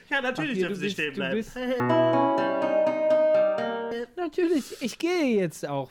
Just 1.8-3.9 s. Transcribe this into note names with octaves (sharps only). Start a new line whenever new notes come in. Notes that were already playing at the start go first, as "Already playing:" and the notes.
Already playing: B2
E4
C#4
G3
D#4
D#4
D#4
G3
A#3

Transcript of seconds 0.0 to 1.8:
Ja, natürlich Ach, hier, dürfen sie bist- stehen bleiben. bist-